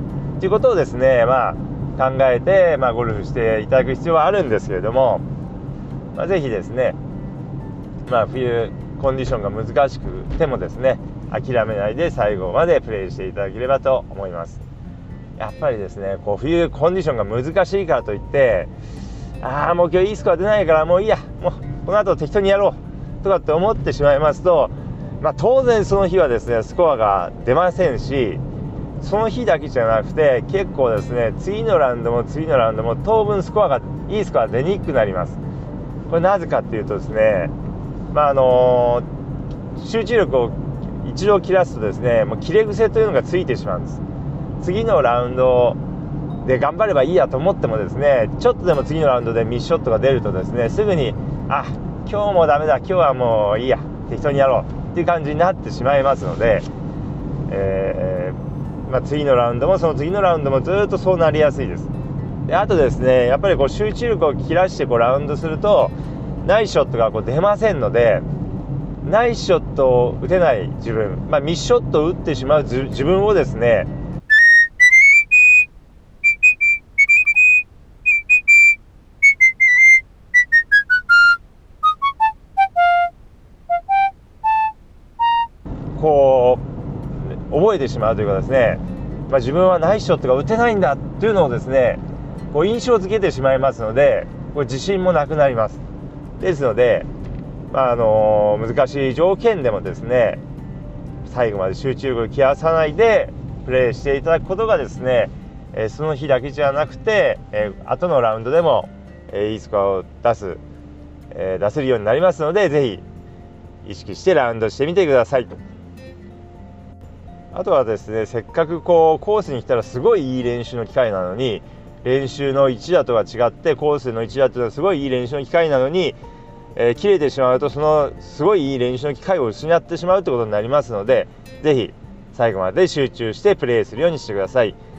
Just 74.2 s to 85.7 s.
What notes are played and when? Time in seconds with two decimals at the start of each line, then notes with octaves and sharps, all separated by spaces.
74.30 A6
74.39 A#6
74.80 B6
74.91 C7
75.01 C#7
75.13 D7
75.32 D#7
76.24 D7
76.43 D#7
76.61 D7
76.98 C#7
77.09 D7
77.17 D#7
77.26 D7
77.36 D#7
78.06 D#7
78.11 D7
78.30 D#7
78.48 D7
79.23 C#7
79.41 C7
79.60 C7
79.68 B6
79.78 C7
80.34 B6
80.53 A#6
80.72 G#6
80.90 F#6
81.09 F6
81.83 D#6
82.02 C#6
82.20 A5
82.57 G5
82.76 F5
83.70 F5
83.89 G5
84.44 A5
85.19 A#5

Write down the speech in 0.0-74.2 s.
ということをですね、まあ、考えて、まあ、ゴルフしていただく必要はあるんですけれども、まあ、ぜひですね、まあ、冬コンディションが難しくてもですね諦めないで最後までプレーしていただければと思います。やっぱりですねこう冬コンディションが難しいからといってああもう今日いいスコア出ないからもういいやもうこの後適当にやろうとかって思ってしまいますと、まあ、当然その日はですねスコアが出ませんしその日だけじゃなくて結構ですね次のラウンドも次のラウンドも当分スコアがいいスコア出にくくなります。これなぜかっていうとですねまああのー、集中力を一度切らすとですねもう切れ癖というのがついてしまうんです。次のラウンドで頑張ればいいやと思ってもですねちょっとでも次のラウンドでミスショットが出るとですねすぐにあ今日もダメだ今日はもういいや適当にやろうっていう感じになってしまいますので、えー、まあ、次のラウンドもその次のラウンドもずっとそうなりやすいです。であとですねやっぱりこう集中力を切らしてこうラウンドするとナイスショットがこう出ませんのでナイスショットを打てない自分、まあ、ミスショットを打ってしまう自分をですね